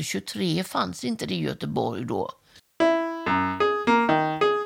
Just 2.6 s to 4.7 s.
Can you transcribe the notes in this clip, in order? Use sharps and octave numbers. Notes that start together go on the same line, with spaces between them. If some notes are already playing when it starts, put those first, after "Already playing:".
E4
F#2
G#4
A#3
D#3
G#4